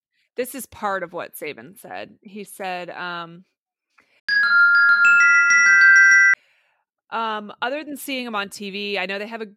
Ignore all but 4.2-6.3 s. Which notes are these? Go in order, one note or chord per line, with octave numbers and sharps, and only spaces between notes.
G#6
F6
F6
G#6
F6
E7
B6
B6
B6
G6
G6
B6
B6